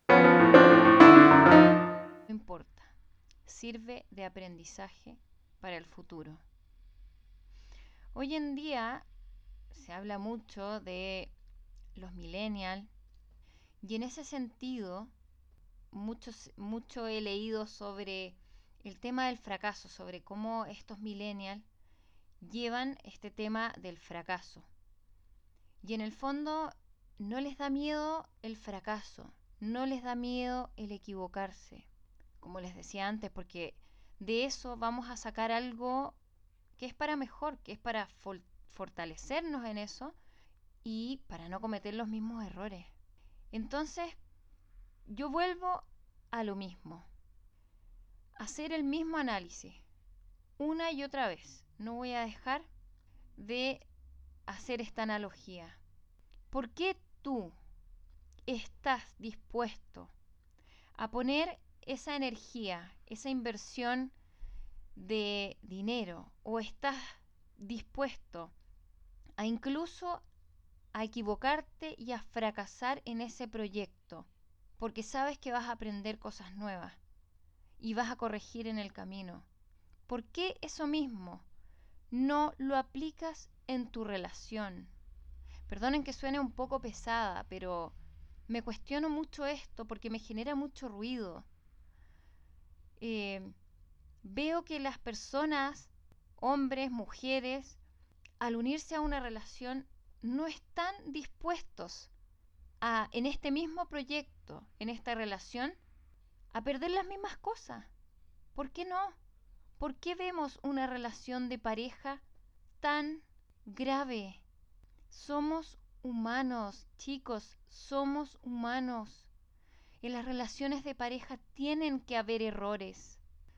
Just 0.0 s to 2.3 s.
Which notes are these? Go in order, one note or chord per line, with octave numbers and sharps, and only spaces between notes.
F3 B3 C#4
F3
A2
F3 C4 D4
A2
A2
D3 D4 E4
D3
F#2
F3
D#4